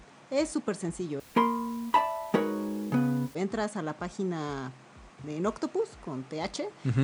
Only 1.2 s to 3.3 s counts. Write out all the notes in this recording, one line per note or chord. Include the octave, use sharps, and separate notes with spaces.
A#3 A#4 B5 C6
D5 E5 A5 B5
G#3 D#4 F#4 A#4 B4 C#5
C#3 B3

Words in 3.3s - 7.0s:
Entras a la página en Octopus con TH